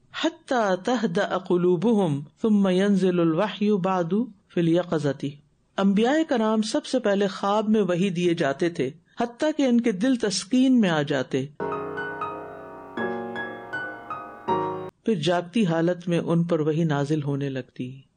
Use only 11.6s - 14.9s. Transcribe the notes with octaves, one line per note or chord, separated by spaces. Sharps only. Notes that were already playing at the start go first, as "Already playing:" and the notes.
Already playing: F#2 D#3 G#3 F#6
D#6
F#6
D#6
A#2 F#3 G#6
G#6
F#6
D#6
G#2 D#3 F#3 A#5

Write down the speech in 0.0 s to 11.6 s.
حتى تهدأ قلوبهم ثم ينزل الوحی بعد فی الیقظۃ انبیاء کرام سب سے پہلے خواب میں وہی دیے جاتے تھے، حتیٰ کہ ان کے دل تسکین میں آ جاتے،